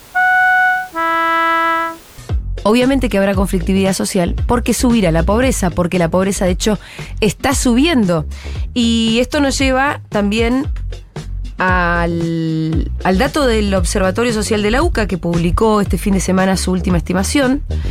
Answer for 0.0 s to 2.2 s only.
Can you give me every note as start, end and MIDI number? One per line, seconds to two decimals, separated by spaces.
0.15 0.84 78
0.94 1.93 64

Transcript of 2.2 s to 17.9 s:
obviamente que habrá conflictividad social porque subirá la pobreza, porque la pobreza de hecho está subiendo. Y esto nos lleva también al, al dato del Observatorio Social de la UCA que publicó este fin de semana su última estimación,